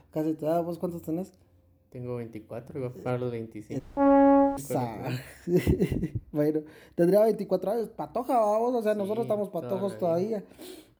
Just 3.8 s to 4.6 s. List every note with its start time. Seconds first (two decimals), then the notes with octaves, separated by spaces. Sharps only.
3.97 C#4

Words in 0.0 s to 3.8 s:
Casi te da. ¿Vos cuántos tenés? Tengo 24 y voy a los 25.